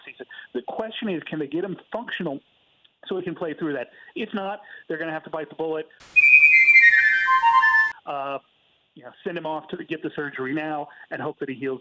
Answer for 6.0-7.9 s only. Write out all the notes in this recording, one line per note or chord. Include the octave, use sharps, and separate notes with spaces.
D#7
D7
D#7
D7
C7
D7
C7
A#6
A6
G6
A6
G6
C6
A#5
C6
A6
A6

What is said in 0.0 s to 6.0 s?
season. The question is, can they get him functional so we can play through that. If not, they're going to have to bite the bullet.